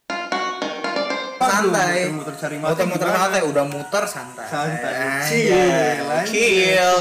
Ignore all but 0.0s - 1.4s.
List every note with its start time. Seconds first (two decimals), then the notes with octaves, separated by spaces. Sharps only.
0.10 F4
0.32 F#4
0.62 D#3
0.84 F4
0.96 D5
1.10 C5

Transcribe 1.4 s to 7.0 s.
Waduh, santai. muter-muter cari mati Muter-muter gimana? santai, udah muter santai. Santai. Chill, anjay. chill